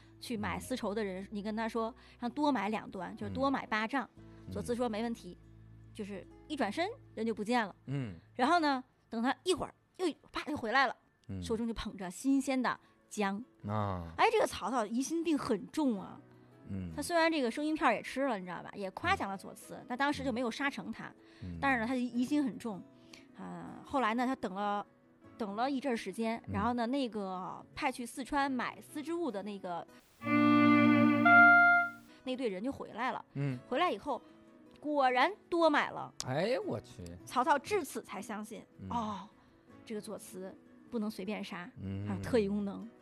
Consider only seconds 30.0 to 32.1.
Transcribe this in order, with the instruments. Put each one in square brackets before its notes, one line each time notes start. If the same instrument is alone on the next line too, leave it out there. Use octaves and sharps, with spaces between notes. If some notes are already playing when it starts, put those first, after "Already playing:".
[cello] A#2 D4
[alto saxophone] F5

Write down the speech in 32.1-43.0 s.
那队人就回来了。嗯回来以后，果然多买了。哎我去曹操至此才相信，嗯哦，这个左慈不能随便杀，嗯还有特异功能。